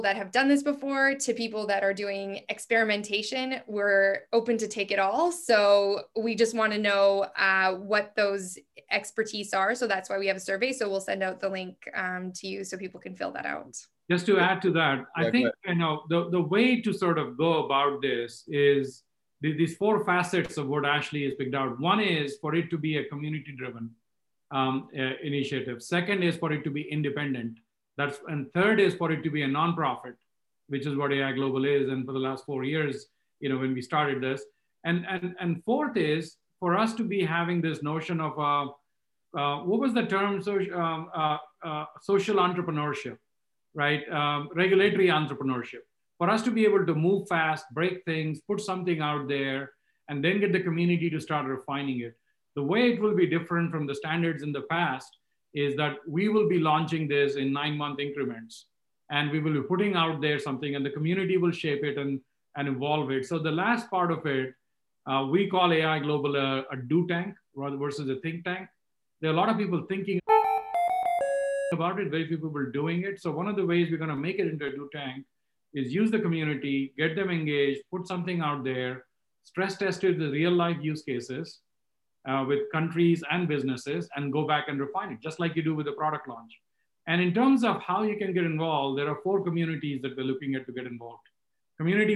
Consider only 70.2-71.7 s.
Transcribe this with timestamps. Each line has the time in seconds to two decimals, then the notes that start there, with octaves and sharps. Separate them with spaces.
70.29 A4 G#5
70.44 G5
70.74 F5
70.90 F#5
71.06 F5
71.21 C#5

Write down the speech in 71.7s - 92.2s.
about it, very few people doing it. So one of the ways we're going to make it into a do tank is use the community, get them engaged, put something out there, stress tested the real life use cases uh, with countries and businesses, and go back and refine it, just like you do with a product launch. And in terms of how you can get involved, there are four communities that we're looking at to get involved. Community